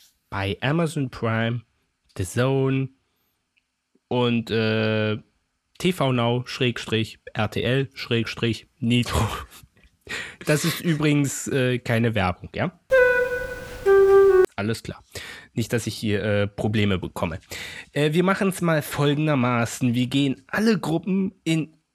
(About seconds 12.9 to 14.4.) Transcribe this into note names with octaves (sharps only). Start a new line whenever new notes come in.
C5
B4
G4
G4
F#4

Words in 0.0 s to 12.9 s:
Bei Amazon Prime, The Zone und äh, TV Now Schrägstrich RTL Schrägstrich Nitro. Das ist übrigens äh, keine Werbung, ja?